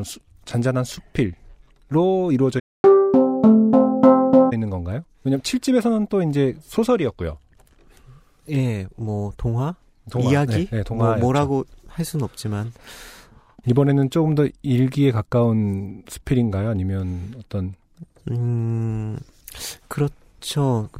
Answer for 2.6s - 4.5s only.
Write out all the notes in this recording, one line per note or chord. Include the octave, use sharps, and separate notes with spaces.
G4
C4
A3
C4
C4
C4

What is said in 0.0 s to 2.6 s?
수- 잔잔한 수필로 이루어져